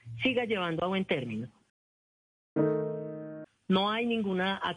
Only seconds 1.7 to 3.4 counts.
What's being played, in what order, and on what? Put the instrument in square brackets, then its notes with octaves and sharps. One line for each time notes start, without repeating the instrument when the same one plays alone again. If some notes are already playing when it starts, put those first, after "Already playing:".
[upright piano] D#3 A3 D#4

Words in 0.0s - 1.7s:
siga llevando a buen término.